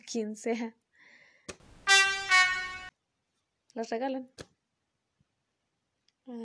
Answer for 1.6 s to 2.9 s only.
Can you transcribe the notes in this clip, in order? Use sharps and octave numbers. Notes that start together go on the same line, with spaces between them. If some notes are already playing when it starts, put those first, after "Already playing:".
G4
F#4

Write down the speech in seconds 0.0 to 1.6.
quien sea.